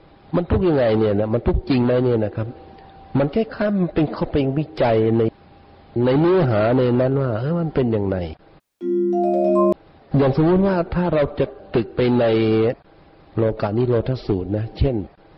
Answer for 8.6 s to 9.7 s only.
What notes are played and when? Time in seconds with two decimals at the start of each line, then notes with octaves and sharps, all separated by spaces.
8.81 G3 C4 F4
9.13 F5
9.24 D#5
9.34 C#5
9.44 G3 C4 F4 D#5
9.55 C6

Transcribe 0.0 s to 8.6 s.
มันทุกยังไงเนี่ยนะมันทุกจริงไหมเนี่ยนะครับมันแค่ข้ามเป็นเขาเป็นวิจัยในในเนื้อหาในนั้นว่าเออมันเป็นอย่างไร